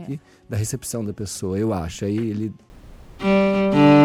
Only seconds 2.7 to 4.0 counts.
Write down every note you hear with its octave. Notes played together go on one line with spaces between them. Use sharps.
G3
D3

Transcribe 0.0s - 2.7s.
aqui. Da recepção da pessoa, eu acho. Aí ele